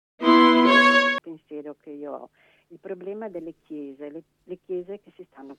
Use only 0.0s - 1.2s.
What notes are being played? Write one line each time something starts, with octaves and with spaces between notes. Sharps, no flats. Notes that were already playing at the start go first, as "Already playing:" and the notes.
B3 E4 C6
C#5